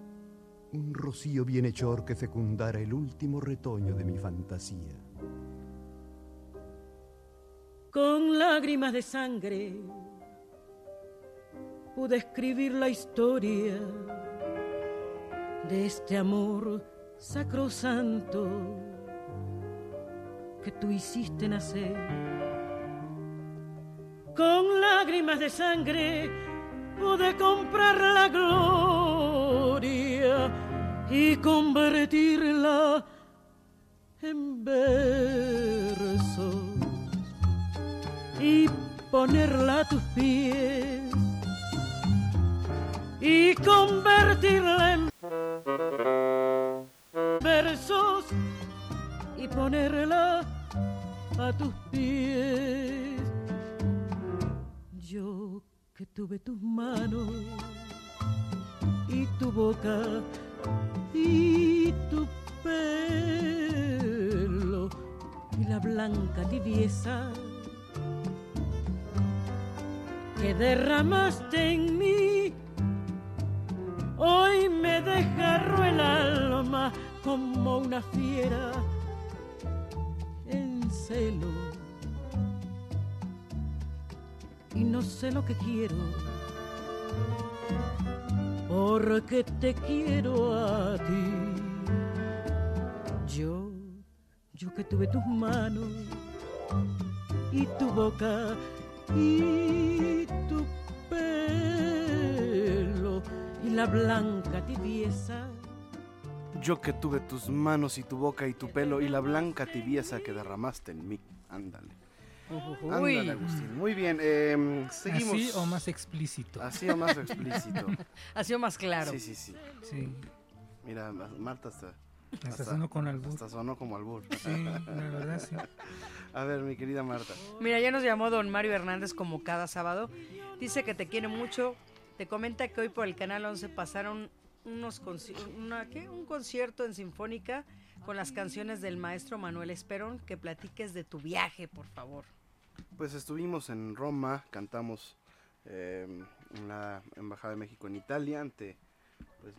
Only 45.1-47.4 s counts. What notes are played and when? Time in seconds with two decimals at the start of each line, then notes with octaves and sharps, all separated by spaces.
45.23 F3
45.30 E3
45.66 C#3
45.78 E3
45.90 C#3
45.98 A#2
46.04 C3
47.15 E3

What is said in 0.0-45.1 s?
un rocío bienhechor que fecundara el último retoño de mi fantasía. Con lágrimas de sangre pude escribir la historia de este amor sacrosanto que tú hiciste nacer. Con lágrimas de sangre pude comprar la gloria y convertirla en versos y ponerla a tus pies y convertirla en